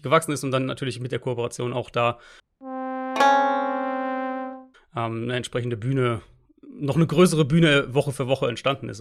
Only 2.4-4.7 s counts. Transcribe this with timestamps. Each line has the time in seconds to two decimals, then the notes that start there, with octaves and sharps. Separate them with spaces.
2.64 C4
3.16 A3 C#4